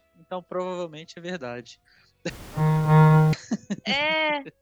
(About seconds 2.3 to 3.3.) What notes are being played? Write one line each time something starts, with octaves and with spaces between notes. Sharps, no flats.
D#3
D#3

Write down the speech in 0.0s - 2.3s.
então provavelmente é verdade.